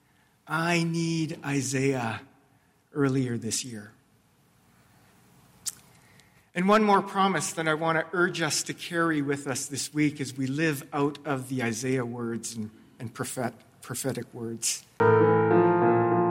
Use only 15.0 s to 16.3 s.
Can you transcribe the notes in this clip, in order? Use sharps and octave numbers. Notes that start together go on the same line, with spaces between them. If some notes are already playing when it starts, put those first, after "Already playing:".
Already playing: A2 E3 A4 A#4
E3
F3
A#2
F3